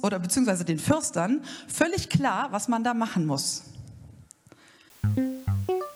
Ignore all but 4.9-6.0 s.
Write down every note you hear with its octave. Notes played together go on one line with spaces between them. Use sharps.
G#2
C4
G2
F#4
D5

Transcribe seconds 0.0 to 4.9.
oder beziehungsweise den Fürstern, völlig klar, was man da machen muss.